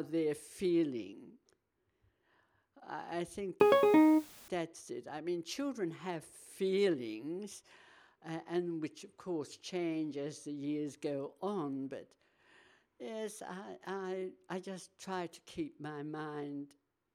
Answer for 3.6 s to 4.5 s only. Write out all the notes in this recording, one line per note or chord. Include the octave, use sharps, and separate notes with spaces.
G#4
C#5
G#4
D#4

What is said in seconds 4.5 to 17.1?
that's it. I mean, children have feelings, uh, and which of course change as the years go on. But yes, I, I, I just try to keep my mind